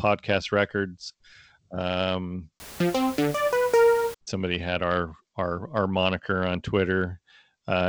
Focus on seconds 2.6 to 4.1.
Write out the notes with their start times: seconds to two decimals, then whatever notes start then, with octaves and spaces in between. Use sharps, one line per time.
2.80 F3
2.94 C4
3.18 D3
3.34 D5
3.53 B4
3.74 A#4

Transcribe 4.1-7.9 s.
somebody had our our our moniker on Twitter, uh,